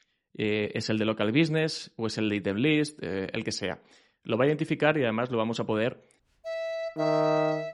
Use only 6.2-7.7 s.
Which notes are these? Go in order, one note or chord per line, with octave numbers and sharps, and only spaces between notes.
E5
D#3 E5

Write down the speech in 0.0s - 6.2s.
eh, es el de local business o es el de item list, eh, el que sea. Lo va a identificar y además lo vamos a poder